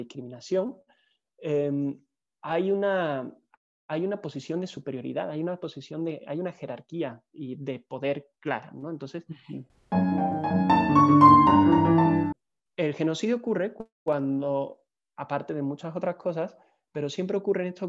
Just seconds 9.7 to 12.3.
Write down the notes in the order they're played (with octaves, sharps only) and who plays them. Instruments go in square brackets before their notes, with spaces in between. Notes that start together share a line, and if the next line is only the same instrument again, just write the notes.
[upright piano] F#2 G#5
D#3
G5
D#3
G#5
F#2
D#2 A5
D3
C#6
D3
C6
D#2
G2 A#5
E3
A#5
E3
A5
G2